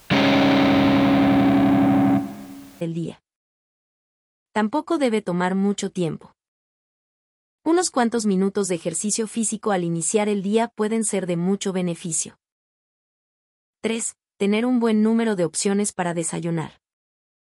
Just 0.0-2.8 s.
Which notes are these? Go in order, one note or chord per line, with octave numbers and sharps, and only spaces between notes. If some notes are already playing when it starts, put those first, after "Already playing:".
G3 G#3 C#4 D#4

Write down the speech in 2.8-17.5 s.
el día. Tampoco debe tomar mucho tiempo. Unos cuantos minutos de ejercicio físico al iniciar el día pueden ser de mucho beneficio. 3. Tener un buen número de opciones para desayunar.